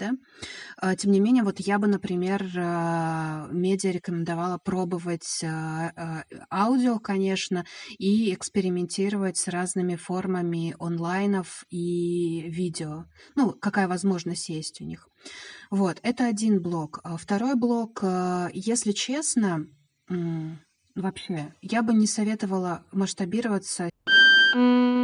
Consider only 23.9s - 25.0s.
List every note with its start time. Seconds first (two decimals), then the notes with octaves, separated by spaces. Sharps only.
24.09 G6
24.57 B3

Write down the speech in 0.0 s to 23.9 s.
да, э, тем не менее, вот я бы, например, э, медиа рекомендовала пробовать э, э, аудио, конечно, и экспериментировать с разными формами онлайнов и видео. Ну, какая возможность есть у них. Вот, это один блок. А второй блок, если честно, вообще, я бы не советовала масштабироваться